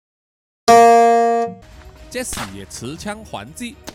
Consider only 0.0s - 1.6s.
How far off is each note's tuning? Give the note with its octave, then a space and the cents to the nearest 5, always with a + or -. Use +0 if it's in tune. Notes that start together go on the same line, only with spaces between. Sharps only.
A#3 -5